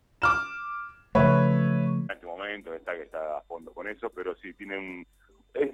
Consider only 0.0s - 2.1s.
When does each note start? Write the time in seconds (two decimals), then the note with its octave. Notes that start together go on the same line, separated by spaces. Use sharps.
0.22 D6 F6 E7
1.15 C#3 F3 A3 B4 C#5 E5